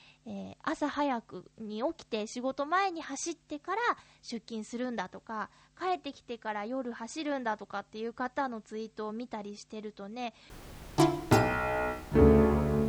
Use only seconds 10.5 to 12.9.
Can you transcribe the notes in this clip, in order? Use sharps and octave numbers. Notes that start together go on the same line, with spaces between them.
D3 E4 F4
B1 A2 G4 D#7
D2 C#3 A3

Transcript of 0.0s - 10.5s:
えー、朝早くに起きて仕事前に走ってから出勤するんだとか、帰ってきてから夜走るんだとかっていう方のツイートを見たりしてるとね、